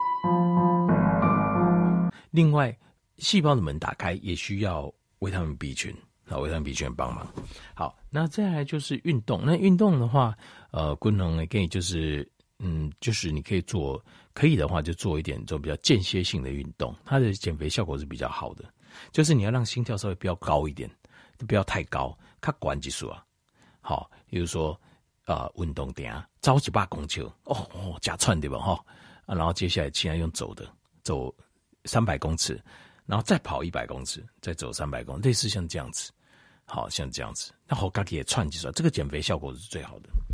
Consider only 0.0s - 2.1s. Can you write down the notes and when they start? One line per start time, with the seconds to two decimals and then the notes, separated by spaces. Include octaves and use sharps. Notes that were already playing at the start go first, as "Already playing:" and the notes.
Already playing: B5
0.24 F3
0.57 F3
0.89 G#1
1.22 G#1 D6
1.55 F3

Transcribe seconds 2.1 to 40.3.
另外，细胞的门打开也需要维他命 B 群，啊，维他命 B 群帮忙。好，那再来就是运动。那运动的话，呃，功能呢可以就是，嗯，就是你可以做，可以的话就做一点这种比较间歇性的运动，它的减肥效果是比较好的。就是你要让心跳稍微比较高一点，不要太高，它管技术啊。好，比如说啊运动点走一百公尺哦哦加串对吧哈，然后接下来现在用走的走三百公尺，然后再跑一百公尺，再走三百公尺，类似像这样子，好像这样子，那好，自己也串起来，这个减肥效果是最好的。